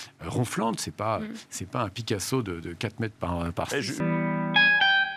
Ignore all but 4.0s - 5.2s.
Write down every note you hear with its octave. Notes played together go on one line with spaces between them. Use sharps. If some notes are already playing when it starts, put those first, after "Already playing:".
Already playing: E3 G3 B3
G#5
G5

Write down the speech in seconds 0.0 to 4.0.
euh, ronflantes, c'est pas, mm. c'est pas un Picasso de, 4 mètres par, par 6.